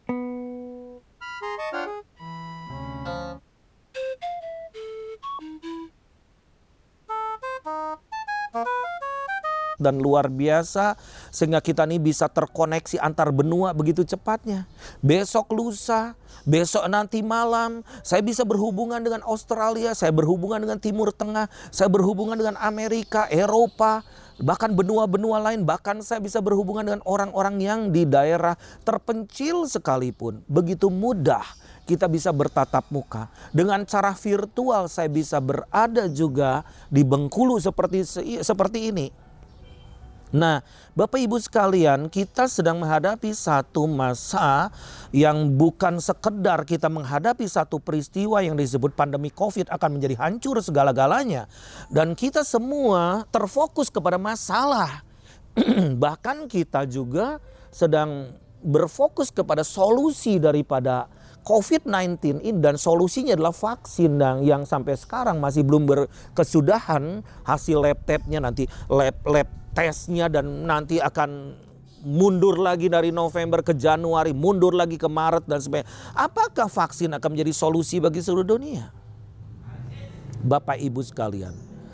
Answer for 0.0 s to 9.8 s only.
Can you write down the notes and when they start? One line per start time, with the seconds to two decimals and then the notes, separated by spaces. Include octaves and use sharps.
0.09 B3
1.21 B5 F6
1.42 G#4 A#5 C6
1.58 D#5 A5 C#6
1.73 D4 F4 C#5 F#5 G5 F6
1.86 G#4
2.19 E3 B5
2.70 D2 C3 C#4
3.06 F3
3.95 C5
4.22 F5
4.41 E5
4.74 A4
5.23 C#6
5.40 D#4
5.62 E4
7.09 A4
7.43 C5
7.65 D#4
8.12 A5
8.28 G#5
8.54 A#3
8.65 B4
8.83 F5
9.01 C#5
9.28 G5
9.44 D#5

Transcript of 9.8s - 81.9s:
dan luar biasa sehingga kita ini bisa terkoneksi antar benua begitu cepatnya. Besok lusa, besok nanti malam saya bisa berhubungan dengan Australia, saya berhubungan dengan Timur Tengah, saya berhubungan dengan Amerika, Eropa, bahkan benua-benua lain, bahkan saya bisa berhubungan dengan orang-orang yang di daerah terpencil sekalipun. Begitu mudah kita bisa bertatap muka. Dengan cara virtual saya bisa berada juga di Bengkulu seperti seperti ini. Nah, Bapak Ibu sekalian, kita sedang menghadapi satu masa yang bukan sekedar kita menghadapi satu peristiwa yang disebut pandemi Covid akan menjadi hancur segala-galanya. Dan kita semua terfokus kepada masalah. Bahkan kita juga sedang berfokus kepada solusi daripada COVID-19 ini dan solusinya adalah vaksin yang, yang sampai sekarang masih belum berkesudahan hasil lab tesnya nanti lab lab tesnya dan nanti akan mundur lagi dari November ke Januari, mundur lagi ke Maret dan sebagainya. Apakah vaksin akan menjadi solusi bagi seluruh dunia? Bapak Ibu sekalian,